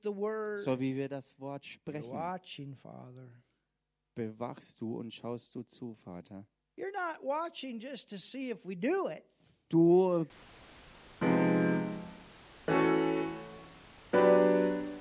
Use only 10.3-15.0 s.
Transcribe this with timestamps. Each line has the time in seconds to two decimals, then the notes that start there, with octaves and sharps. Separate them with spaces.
11.21 C3 F3 G#3 B3 D#4
12.68 E3 A3 C#4 F#4 A4
14.13 F#3 B3 D4 G4 B4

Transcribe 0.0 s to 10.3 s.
the Word. so wie wir das Wort sprechen, watching, Father. bewachst du und schaust du zu, Vater. You're not watching just to see if we do it. Du